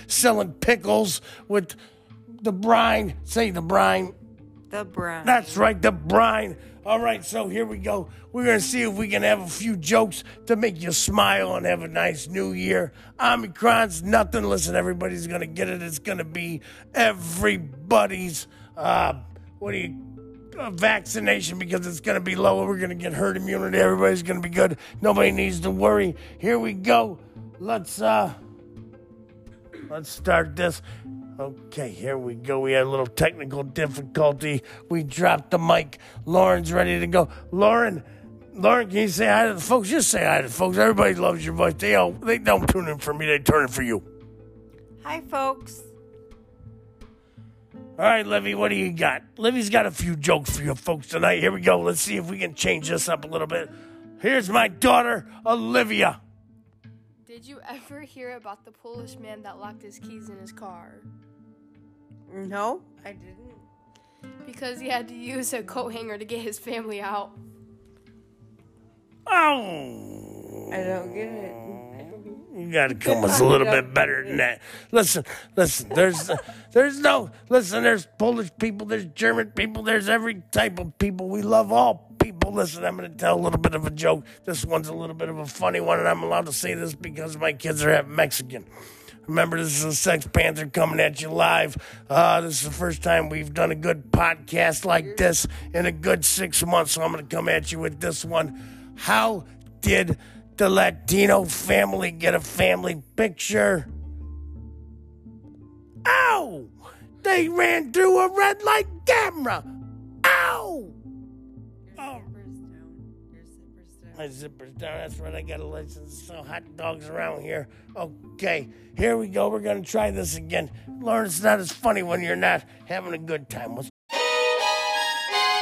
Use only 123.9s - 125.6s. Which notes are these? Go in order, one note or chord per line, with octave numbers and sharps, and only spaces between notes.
A4 B4 D#5 A#5
D#5 G#5 A5 B5
A#5 G#6
G#4 F#5 C6 G6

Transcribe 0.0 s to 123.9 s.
selling pickles with the brine. Say the brine. The brine. That's right, the brine. All right, so here we go. We're going to see if we can have a few jokes to make you smile and have a nice new year. Omicron's nothing. Listen, everybody's going to get it. It's going to be everybody's, uh, what do you, uh, vaccination because it's going to be low. We're going to get herd immunity. Everybody's going to be good. Nobody needs to worry. Here we go. Let's, uh, let's start this. Okay, here we go. We had a little technical difficulty. We dropped the mic. Lauren's ready to go. Lauren, Lauren, can you say hi to the folks? Just say hi to the folks. Everybody loves your voice. They all they don't tune in for me. They turn in for you. Hi, folks. All right, Livy, what do you got? Livy's got a few jokes for you folks tonight. Here we go. Let's see if we can change this up a little bit. Here's my daughter, Olivia. Did you ever hear about the Polish man that locked his keys in his car? No, I didn't. Because he had to use a coat hanger to get his family out. Oh. I don't get it. You got to come with a little bit better than that. Listen, listen. There's, there's no. Listen, there's Polish people. There's German people. There's every type of people. We love all people. Listen, I'm to tell a little bit of a joke. This one's a little bit of a funny one, and I'm allowed to say this because my kids are half Mexican. Remember, this is a Sex Panther coming at you live. Uh, this is the first time we've done a good podcast like this in a good six months, so I'm going to come at you with this one. How did the Latino family get a family picture? Ow! They ran through a red light camera! Ow! Oh. Zipper's down. Your zipper's down. My zipper's down. That's right. I got a license to sell hot dogs around here. Okay, here we go. We're gonna try this again. Lauren, it's not as funny when you're not having a good time. What's